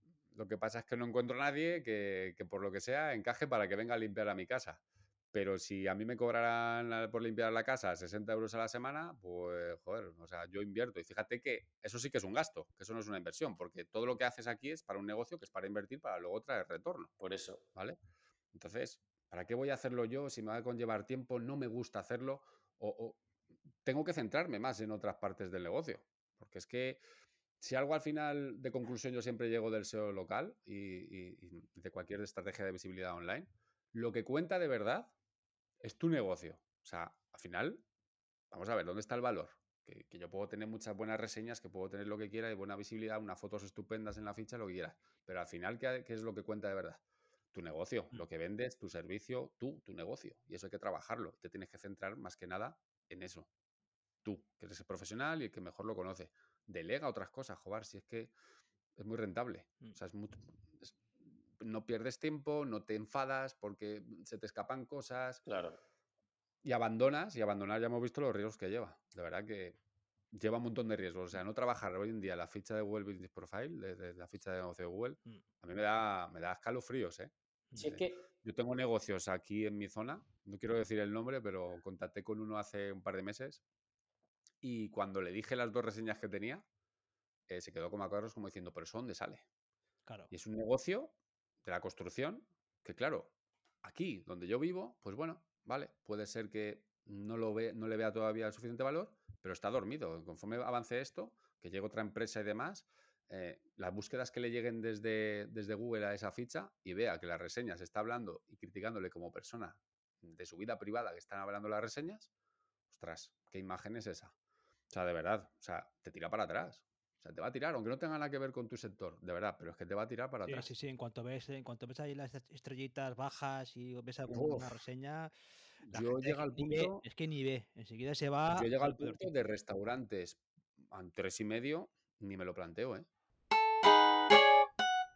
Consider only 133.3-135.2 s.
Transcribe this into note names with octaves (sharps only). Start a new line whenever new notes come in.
A4
D#4 G#4 B4 F#5
G#4 C#5 D5 G#5
F#5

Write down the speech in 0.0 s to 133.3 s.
Lo que pasa es que no encuentro a nadie que, que por lo que sea encaje para que venga a limpiar a mi casa. Pero si a mí me cobraran por limpiar la casa 60 euros a la semana, pues joder, o sea, yo invierto. Y fíjate que eso sí que es un gasto, que eso no es una inversión, porque todo lo que haces aquí es para un negocio que es para invertir para luego traer retorno. Por eso. ¿vale? Entonces, ¿para qué voy a hacerlo yo si me va a conllevar tiempo? No me gusta hacerlo o, o tengo que centrarme más en otras partes del negocio. Porque es que si algo al final de conclusión yo siempre llego del SEO local y, y- y de cualquier estrategia de visibilidad online, lo que cuenta de verdad es tu negocio. O sea, al final, vamos a ver, ¿dónde está el valor? Que, que yo puedo tener muchas buenas reseñas, que puedo tener lo que quiera y buena visibilidad, unas fotos estupendas en la ficha, lo que quieras. Pero al final, ¿qué, qué es lo que cuenta de verdad? Tu negocio, Mm. lo que vendes, tu servicio, tú, tu negocio. Y eso hay que trabajarlo. Te tienes que centrar más que nada en eso. Tú, que eres el profesional y el que mejor lo conoce. Delega otras cosas, Jobar, si es que es muy rentable. Mm. O sea, es muy- es- no pierdes tiempo, no te enfadas porque se te escapan cosas Claro. y abandonas, y abandonar ya hemos visto los riesgos que lleva. De verdad que lleva un montón de riesgos. O sea, no trabajar hoy en día la ficha de Google Business Profile, de, de la ficha de negocio de Google, Mm. a mí me da, me da escalofríos, ¿eh? Si es Sí. que, Yo tengo negocios aquí en mi zona, no quiero decir el nombre, pero contacté con uno hace un par de meses y cuando le dije las dos reseñas que tenía, eh, se quedó como a cuadros como diciendo, pero ¿eso dónde sale? Claro. Y es un negocio de la construcción, que claro, aquí donde yo vivo, pues bueno, vale, puede ser que no, lo ve, no le vea todavía el suficiente valor, pero está dormido. Conforme avance esto, que llegue otra empresa y demás, eh, las búsquedas que le lleguen desde, desde Google a esa ficha y vea que las reseñas está hablando y criticándole como persona de su vida privada que están hablando las reseñas, ostras, ¿qué imagen es esa? O sea, de verdad, o sea, te tira para atrás. O sea, te va a tirar, aunque no tenga nada que ver con tu sector, de verdad, pero es que te va a tirar para Sí, atrás. sí, sí. En cuanto ves, en cuanto ves ahí las estrellitas bajas y ves alguna Uf, reseña, yo llega al ve, punto, es que ni ve. Enseguida se va yo llega al punto de restaurantes a tres y medio, ni me lo planteo, ¿eh?